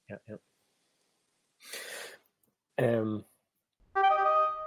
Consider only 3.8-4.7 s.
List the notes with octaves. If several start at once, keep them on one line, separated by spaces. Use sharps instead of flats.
G4
G5
D#5
G4
D#5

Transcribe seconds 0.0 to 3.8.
Yeah, yeah. Um,